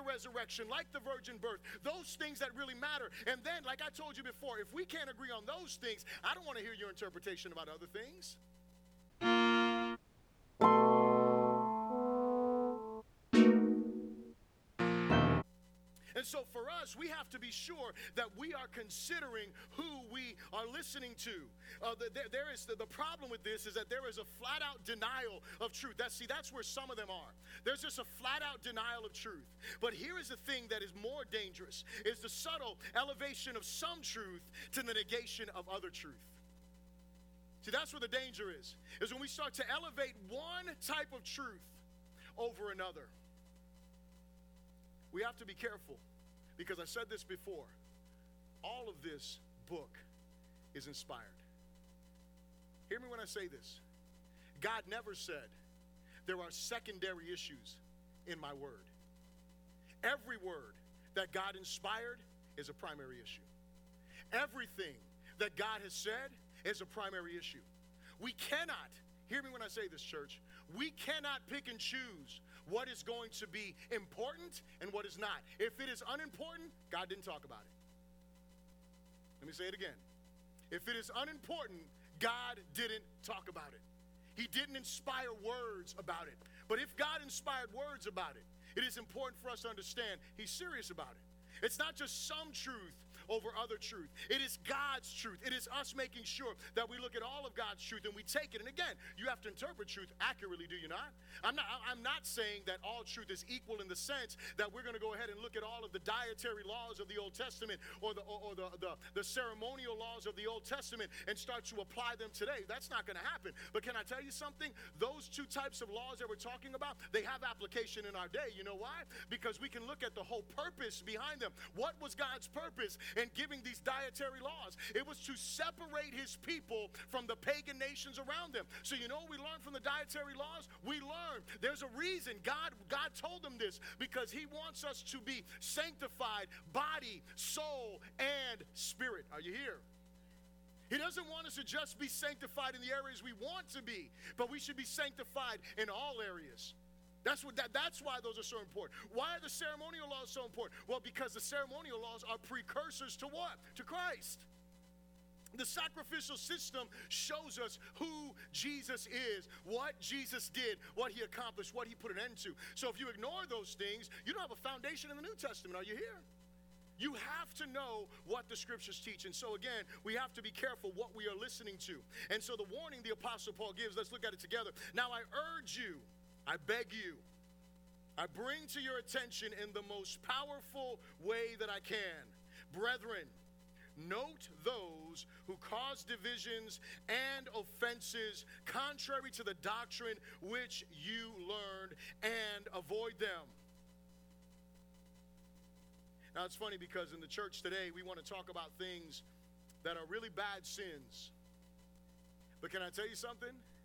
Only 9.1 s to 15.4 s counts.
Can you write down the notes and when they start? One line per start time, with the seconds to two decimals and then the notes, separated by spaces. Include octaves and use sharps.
9.22 A#3 F4
10.61 B2 A3 C6
11.91 B3
13.33 A3 A#3 D#4 F#4 A#4 B4
14.79 A#2 F3 A#3
15.10 E1 D#2 E5 G6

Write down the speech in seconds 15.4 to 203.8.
And so for us, we have to be sure that we are considering who we are listening to. Uh, the, there, there is the, the, problem with this is that there is a flat out denial of truth. That see, that's where some of them are. There's just a flat out denial of truth. But here is the thing that is more dangerous: is the subtle elevation of some truth to the negation of other truth. See, that's where the danger is. Is when we start to elevate one type of truth over another we have to be careful because I said this before. All of this book is inspired. Hear me when I say this. God never said there are secondary issues in my word. Every word that God inspired is a primary issue. Everything that God has said is a primary issue. We cannot, hear me when I say this, church, we cannot pick and choose what is going to be important and what is not. If it is unimportant, God didn't talk about it. Let me say it again. If it is unimportant, God didn't talk about it. He didn't inspire words about it. But if God inspired words about it, it is important for us to understand He's serious about it. It's not just some truth over other truth. It is God's truth. It is us making sure that we look at all of God's truth and we take it. And again, you have to interpret truth accurately, do you not? I'm not I'm not saying that all truth is equal in the sense that we're going to go ahead and look at all of the dietary laws of the Old Testament or the or, or the, the, the ceremonial laws of the Old Testament and start to apply them today. That's not going to happen. But can I tell you something? Those two types of laws that we're talking about, they have application in our day. You know why? Because we can look at the whole purpose behind them. What was God's purpose in giving these dietary laws? It was to separate his people from the pagan nations around them. So you know we learn from the dietary laws? We learn there's a reason God God told them this because he wants us to be sanctified body, soul, and spirit. Are you here? He doesn't want us to just be sanctified in the areas we want to be, but we should be sanctified in all areas. That's what that, that's why those are so important. Why are the ceremonial laws so important? Well, because the ceremonial laws are precursors to what? To Christ. The sacrificial system shows us who Jesus is, what Jesus did, what he accomplished, what he put an end to. So if you ignore those things, you don't have a foundation in the New Testament. Are you here? You have to know what the scriptures teach. And so, again, we have to be careful what we are listening to. And so, the warning the Apostle Paul gives, let's look at it together. Now, I urge you, I beg you, I bring to your attention in the most powerful way that I can. Brethren, Note those who cause divisions and offenses contrary to the doctrine which you learned and avoid them. Now, it's funny because in the church today, we want to talk about things that are really bad sins. But can I tell you something?